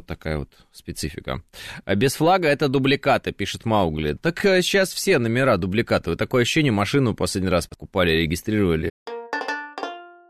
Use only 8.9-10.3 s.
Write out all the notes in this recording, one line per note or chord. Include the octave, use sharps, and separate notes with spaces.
A#3
D4
C4
D4
G4
F4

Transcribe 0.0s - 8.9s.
вот такая вот специфика. А без флага это дубликаты, пишет Маугли. Так сейчас э, все номера дубликаты. Такое ощущение, машину последний раз покупали, регистрировали,